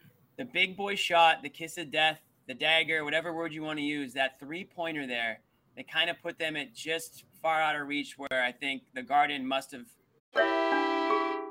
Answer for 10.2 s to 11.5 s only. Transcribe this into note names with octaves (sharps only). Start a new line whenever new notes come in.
E4 G4 A#4 C#5 E5
D4
G#4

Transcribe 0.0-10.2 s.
the big boy shot, the kiss of death, the dagger, whatever word you want to use, that three pointer there, they kind of put them at just far out of reach where I think the Garden must have